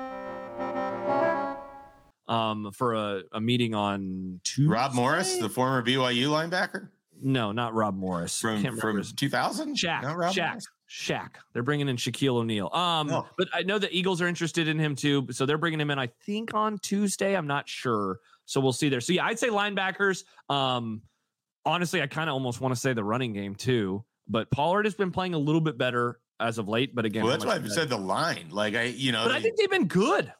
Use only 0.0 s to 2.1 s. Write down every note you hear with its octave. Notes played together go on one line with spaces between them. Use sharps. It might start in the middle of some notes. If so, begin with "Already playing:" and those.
Already playing: C4
G3
A#2
A#2
G3 C4
G3 C4
A#2
C3 C#4
G3 E4
C#4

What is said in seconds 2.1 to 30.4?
um, for a, a meeting on Tuesday. Rob Morris, the former BYU linebacker. No, not Rob Morris. From from two thousand. Shaq. No, Rob Shaq. Morris? Shaq. They're bringing in Shaquille O'Neal. Um, oh. but I know the Eagles are interested in him too, so they're bringing him in. I think on Tuesday. I'm not sure, so we'll see there. So yeah, I'd say linebackers. Um, honestly, I kind of almost want to say the running game too, but Pollard has been playing a little bit better as of late. But again, well, that's why I said the line. Like I, you know, but they, I think they've been good.